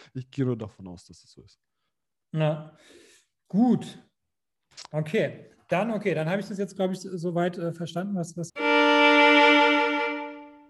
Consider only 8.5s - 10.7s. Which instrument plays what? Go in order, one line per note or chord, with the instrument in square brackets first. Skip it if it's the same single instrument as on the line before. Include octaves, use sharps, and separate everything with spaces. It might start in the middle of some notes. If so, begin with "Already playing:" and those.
[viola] D4 A#4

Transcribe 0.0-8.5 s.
Ich gehe nur davon aus, dass es das so ist. Na, gut. Okay, dann okay, dann habe ich das jetzt, glaube ich, soweit äh, verstanden, was, was